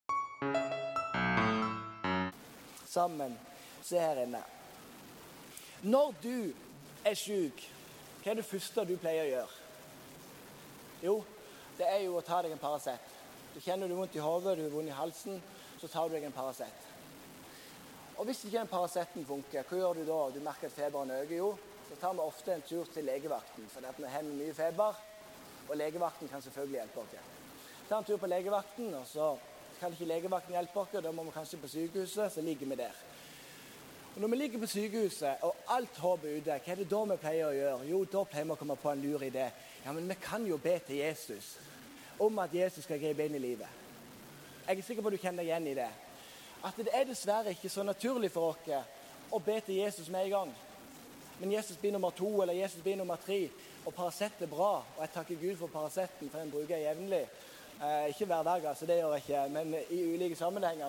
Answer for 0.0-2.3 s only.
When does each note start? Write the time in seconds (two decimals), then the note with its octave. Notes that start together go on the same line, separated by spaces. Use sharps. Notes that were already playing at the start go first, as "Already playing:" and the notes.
0.09 C#6
0.42 C#3
0.55 E5
0.72 E5
0.96 E6
1.14 B1
1.37 A2
1.62 E6
2.04 F#2